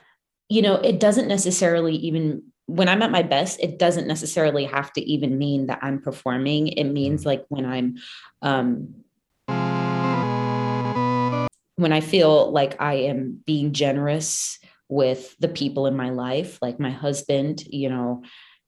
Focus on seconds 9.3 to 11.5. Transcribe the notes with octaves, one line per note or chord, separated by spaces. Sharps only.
C3 F3 G#3
C4
B3
B2 G#3
G#3
B2 B3
D4